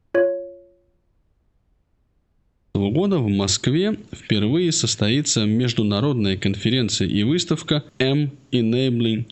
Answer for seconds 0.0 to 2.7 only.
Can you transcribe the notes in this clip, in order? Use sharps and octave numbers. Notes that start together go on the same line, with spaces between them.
F4 C#5